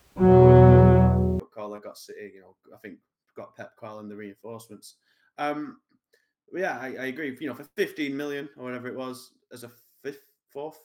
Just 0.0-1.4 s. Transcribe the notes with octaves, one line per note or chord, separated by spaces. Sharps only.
E2 B2 F#3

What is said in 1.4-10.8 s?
up call, I got City. You know, I think got Pep calling the reinforcements. Um, yeah, I, I, agree. You know, for 15 million or whatever it was, as a fourth,